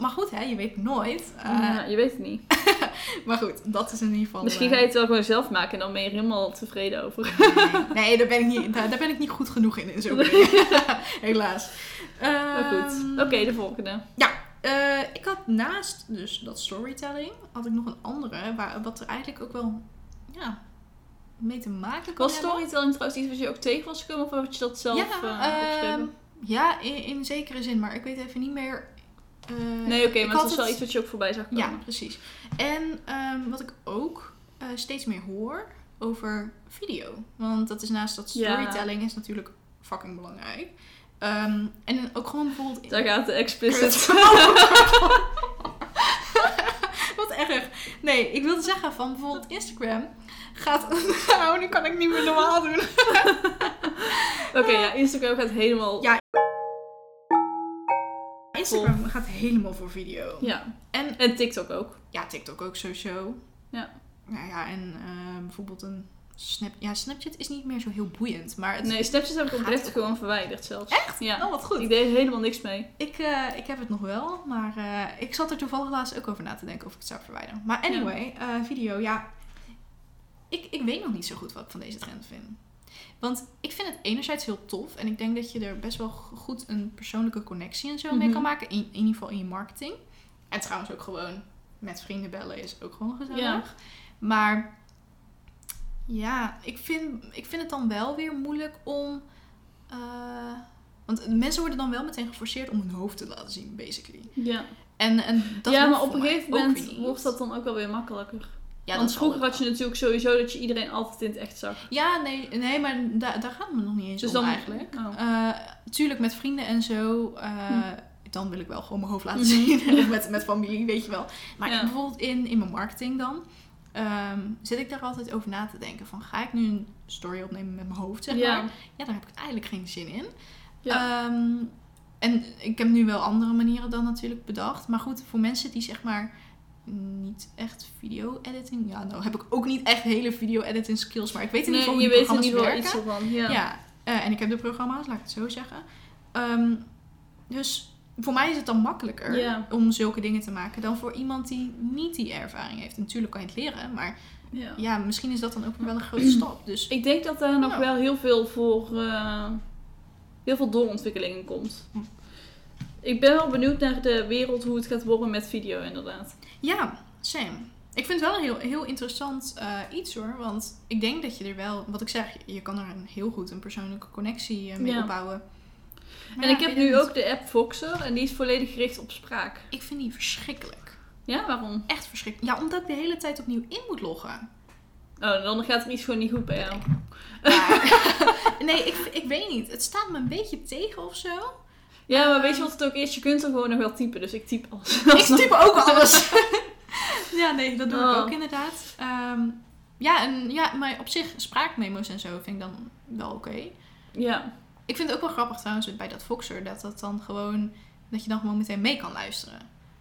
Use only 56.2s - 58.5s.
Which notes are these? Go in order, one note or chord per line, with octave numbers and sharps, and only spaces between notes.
A#4 C#5 D#5 G#5 C6
E4 G#5 E6
C#5 G5 A#5